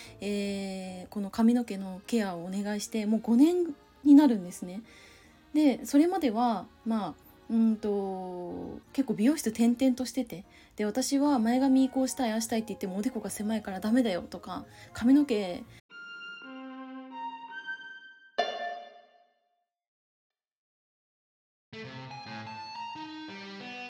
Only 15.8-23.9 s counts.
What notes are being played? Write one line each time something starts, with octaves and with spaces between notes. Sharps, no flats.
F6
C4
A#5
G6
D5 F5
A3
C3
G#5
A2
A5
A#5
D#4
G3
B3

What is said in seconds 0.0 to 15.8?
えーこの髪の毛のケアをお願いしてもう5年になるんですね。でそれまではまあうんと結構美容室転々としてて。で私は前髪こうしたいああしたいって言ってもおでこが狭いからダメだよとか髪の毛